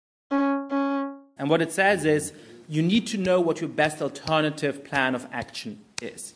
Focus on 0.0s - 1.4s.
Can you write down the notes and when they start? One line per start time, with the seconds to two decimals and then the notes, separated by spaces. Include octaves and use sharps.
0.31 C#4
0.71 C#4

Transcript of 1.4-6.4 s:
And what it says is you need to know what your best alternative plan of action is.